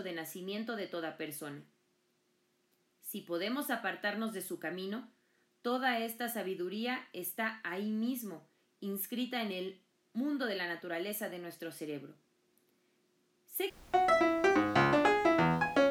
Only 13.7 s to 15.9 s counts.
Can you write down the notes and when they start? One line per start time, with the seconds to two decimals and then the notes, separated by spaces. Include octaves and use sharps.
13.94 F#4
14.08 E5
14.21 E4
14.44 G4
14.56 G#2
14.75 C#2
14.93 D4
15.05 G#4
15.25 E4
15.38 E2
15.61 G#5
15.76 C#4